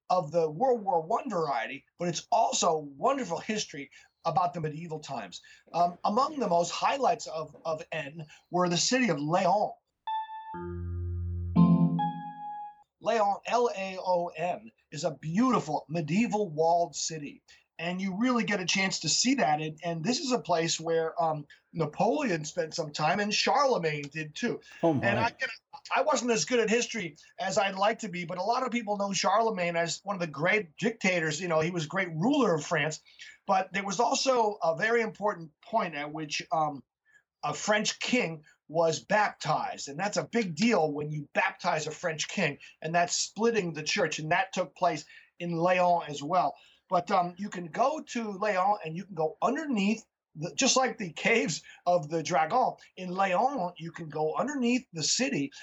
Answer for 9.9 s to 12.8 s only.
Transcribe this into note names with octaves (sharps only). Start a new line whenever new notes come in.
A5
F2
E3 F3 A3 C4
G#5